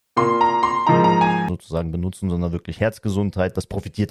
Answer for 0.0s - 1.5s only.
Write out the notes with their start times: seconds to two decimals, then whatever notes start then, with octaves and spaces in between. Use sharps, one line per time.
0.16 A#2 A#3 F4 C6
0.41 A#5
0.63 C6
0.87 G#2 F3 A#3 D#4 A#5
1.04 A#5
1.21 G#5